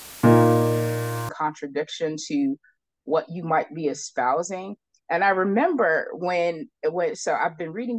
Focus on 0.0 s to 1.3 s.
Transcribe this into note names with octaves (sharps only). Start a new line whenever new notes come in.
A#2 A#3 D#4